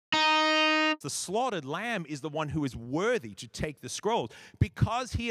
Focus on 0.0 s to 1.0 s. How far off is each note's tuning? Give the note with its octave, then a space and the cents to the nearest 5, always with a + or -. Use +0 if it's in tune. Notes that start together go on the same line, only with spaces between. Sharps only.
D#4 -5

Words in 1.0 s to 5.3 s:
The slaughtered lamb is the one who is worthy to take the scrolls because he